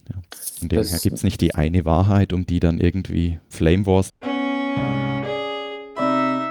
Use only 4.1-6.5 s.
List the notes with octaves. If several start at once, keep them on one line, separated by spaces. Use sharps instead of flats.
B3 C#4
C2 G#2
G#4 D5
C3 D#4 D5 E5 B5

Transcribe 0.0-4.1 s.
Ja. Von dem her gibt es nicht die eine Wahrheit, um die dann irgendwie, Flame Wars